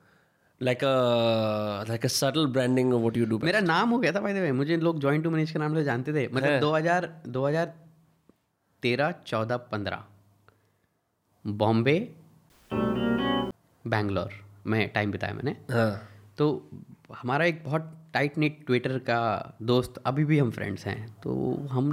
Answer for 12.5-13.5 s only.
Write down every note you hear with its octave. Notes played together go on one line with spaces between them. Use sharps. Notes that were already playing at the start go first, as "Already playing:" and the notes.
C2 B2 G3 A3 C4 D#4
A#3
B3 C#4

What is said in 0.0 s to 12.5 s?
like a like a subtle branding of what you do मेरा नाम हो गया था by the way मुझे लोग जॉइंट टू मनीष के नाम से जानते थे। मतलब 2000 2013 14 15 बॉम्बे